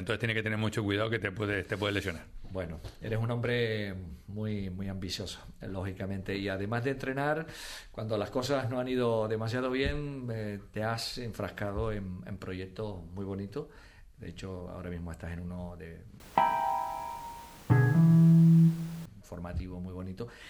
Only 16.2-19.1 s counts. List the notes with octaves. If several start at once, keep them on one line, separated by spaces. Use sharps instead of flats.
E5 G5 G#5 A#5 B5
B2 D3 G#4
E3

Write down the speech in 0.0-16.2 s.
Entonces tienes que tener mucho cuidado que te puedes te puede lesionar. Bueno, eres un hombre muy, muy ambicioso, lógicamente. Y además de entrenar, cuando las cosas no han ido demasiado bien, eh, te has enfrascado en, proyectos muy bonitos. De hecho, ahora mismo estás en uno de